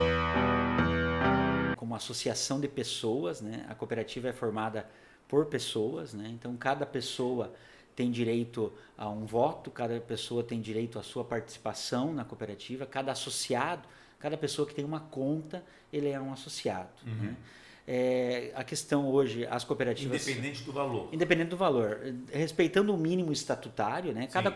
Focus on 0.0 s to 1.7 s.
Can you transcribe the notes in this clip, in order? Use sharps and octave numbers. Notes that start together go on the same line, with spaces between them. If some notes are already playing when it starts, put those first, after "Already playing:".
Already playing: E2 B4
B2 G3
E2
C3 G3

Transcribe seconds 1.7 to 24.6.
Como associação de pessoas, né? A cooperativa é formada por pessoas, né? Então cada pessoa tem direito a um voto, cada pessoa tem direito à sua participação na cooperativa, cada associado, cada pessoa que tem uma conta, ele é um associado. Né? É, a questão hoje, as cooperativas. Independente do valor. Independente do valor, respeitando o mínimo estatutário, né? Cada Sim.